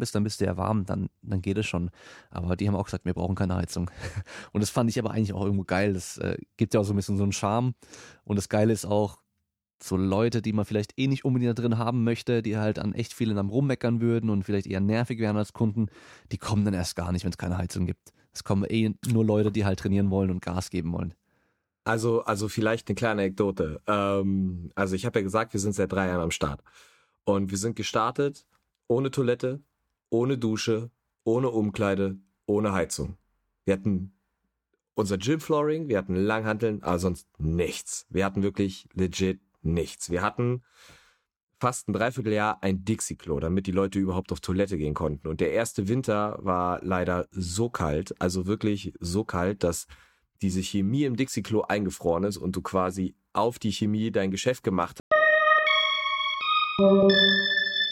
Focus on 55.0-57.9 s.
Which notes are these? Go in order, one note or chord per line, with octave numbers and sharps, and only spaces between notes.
D#5
C#6
D#6
G3
A6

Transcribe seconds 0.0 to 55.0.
bist, dann bist du ja warm, dann, dann geht es schon. Aber die haben auch gesagt, wir brauchen keine Heizung. Und das fand ich aber eigentlich auch irgendwo geil. Das äh, gibt ja auch so ein bisschen so einen Charme und das Geile ist auch, so Leute, die man vielleicht eh nicht unbedingt da drin haben möchte, die halt an echt vielen am rummeckern würden und vielleicht eher nervig wären als Kunden, die kommen dann erst gar nicht, wenn es keine Heizung gibt. Es kommen eh nur Leute, die halt trainieren wollen und Gas geben wollen. Also, also vielleicht eine kleine Anekdote. Ähm, also ich habe ja gesagt, wir sind seit drei Jahren am Start. Und wir sind gestartet ohne Toilette, ohne Dusche, ohne Umkleide, ohne Heizung. Wir hatten unser Gym-Flooring, wir hatten Langhanteln, aber sonst nichts. Wir hatten wirklich legit nichts. Wir hatten fast ein Dreivierteljahr ein Dixie-Klo, damit die Leute überhaupt auf Toilette gehen konnten. Und der erste Winter war leider so kalt, also wirklich so kalt, dass diese Chemie im Dixie-Klo eingefroren ist und du quasi auf die Chemie dein Geschäft gemacht